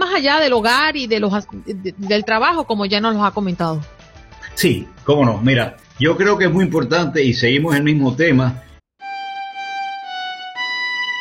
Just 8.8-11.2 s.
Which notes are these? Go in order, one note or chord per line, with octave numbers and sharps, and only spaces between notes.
G5
G5
F#5
B5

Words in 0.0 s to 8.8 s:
más allá del hogar y de los, del trabajo, como ya nos lo ha comentado? Sí, cómo no. Mira, yo creo que es muy importante y seguimos el mismo tema,